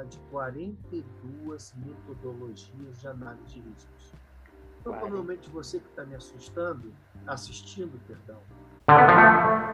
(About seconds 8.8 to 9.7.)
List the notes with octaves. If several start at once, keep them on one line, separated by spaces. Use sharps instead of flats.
D3
B3
F3
A3